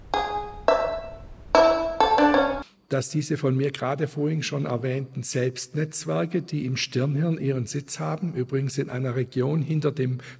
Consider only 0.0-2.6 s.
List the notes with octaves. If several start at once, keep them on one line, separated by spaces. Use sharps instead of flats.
G#4
E5
E4
A4
D4
C#4